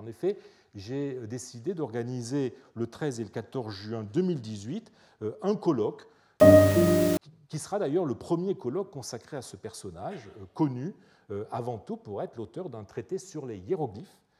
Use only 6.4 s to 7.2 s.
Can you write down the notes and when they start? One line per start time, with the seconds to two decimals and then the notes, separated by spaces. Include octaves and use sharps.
6.41 G2 D#5
6.76 F3